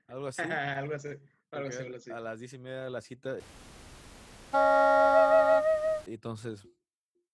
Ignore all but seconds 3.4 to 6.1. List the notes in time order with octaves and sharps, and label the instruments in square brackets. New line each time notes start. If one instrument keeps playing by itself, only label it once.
[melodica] C#4 [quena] D#5